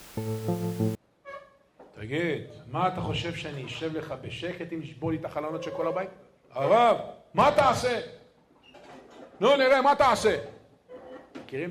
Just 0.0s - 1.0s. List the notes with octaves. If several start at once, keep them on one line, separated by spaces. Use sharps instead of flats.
A2 A4
F3
A2